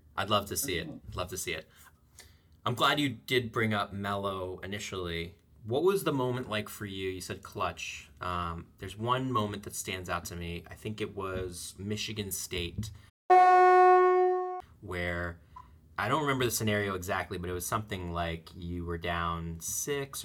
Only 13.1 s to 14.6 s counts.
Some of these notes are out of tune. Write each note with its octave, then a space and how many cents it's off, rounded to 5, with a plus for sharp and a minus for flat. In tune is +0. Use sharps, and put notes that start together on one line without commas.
F#4 -20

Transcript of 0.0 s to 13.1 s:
I'd love to see it. Love to see it. I'm glad you did bring up Melo initially. What was the moment like for you? You said clutch. Um, there's one moment that stands out to me. I think it was Michigan State,